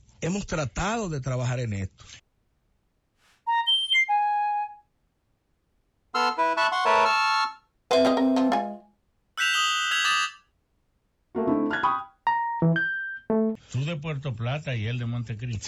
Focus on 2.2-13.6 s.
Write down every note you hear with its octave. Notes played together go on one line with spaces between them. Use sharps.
A#5
G7
C7
G#5
B3 A4 C6 E6 F6
E4 B4
E5 A5 B5 C#6 F#6
F#5 C6 C#6
A3 A#4 B4 C#5 E5 A5
A5 C#6 E6 F6
C4 B4 C5 E5 F#5
F4 G4 D#5
C4 A#4
F3
G#3 F4 G#5
E6 F#6 G6 B6 E7 F7
D#6 F#7 G7
E6 G#6 B6 F7 F#7
D6 D#6 A6 E7 F#7
A3 A#3 F#4
D3 A3 C4 D#4 E4
F6 F#6 G#6
G5 B5 C#6 D#6
A#5
E3
G6
A3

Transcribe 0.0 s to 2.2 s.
hemos tratado de trabajar en esto.